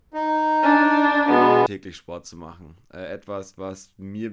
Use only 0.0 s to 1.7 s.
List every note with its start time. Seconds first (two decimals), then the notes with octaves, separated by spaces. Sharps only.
0.14 D#4
0.63 D4
1.29 B2 G#3 B3